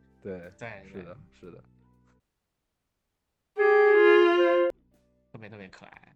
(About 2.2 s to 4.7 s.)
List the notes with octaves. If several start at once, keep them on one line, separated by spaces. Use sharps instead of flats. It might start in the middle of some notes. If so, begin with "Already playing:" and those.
G4 G#4
F4
C5